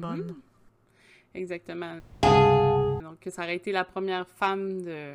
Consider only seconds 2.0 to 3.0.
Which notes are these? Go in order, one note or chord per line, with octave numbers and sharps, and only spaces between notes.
C#2 G2 C3 G#4 F5 F#5 A5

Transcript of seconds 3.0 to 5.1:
Donc, ça aurait été la première femme de.